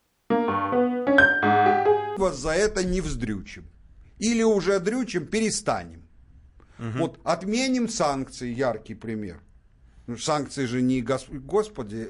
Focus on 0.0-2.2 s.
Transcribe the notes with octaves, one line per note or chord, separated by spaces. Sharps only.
A#3
G2
B3
C#4
G6
G#2
G4
G#4